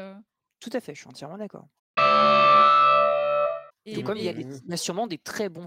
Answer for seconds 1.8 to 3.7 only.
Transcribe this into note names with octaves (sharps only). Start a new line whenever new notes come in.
D5 E5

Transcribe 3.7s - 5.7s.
Et, Tout comme il y, a et- des- il y a sûrement des très bons